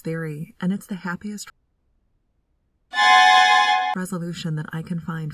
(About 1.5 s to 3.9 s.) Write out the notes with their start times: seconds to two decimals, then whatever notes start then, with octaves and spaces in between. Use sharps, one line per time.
2.97 F#5 G#5 C6 A6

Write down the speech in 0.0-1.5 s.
theory, and it's the happiest